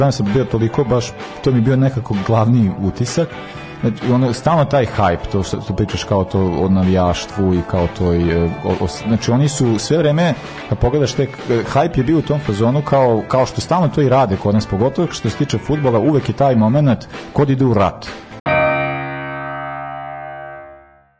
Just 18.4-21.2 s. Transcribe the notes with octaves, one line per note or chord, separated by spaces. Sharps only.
C#2 D#5 D7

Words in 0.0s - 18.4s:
znam da sam bio toliko baš, to mi je bio nekako glavni utisak, Znači, ono, stalno taj hype, to što, što pričaš kao to o navijaštvu i kao to i, e, o, o, znači oni su sve vreme, kad pogledaš te, e, hype je bio u tom fazonu kao, kao što stalno to i rade kod nas, pogotovo što se tiče futbola, uvek je taj moment kod ide u rat.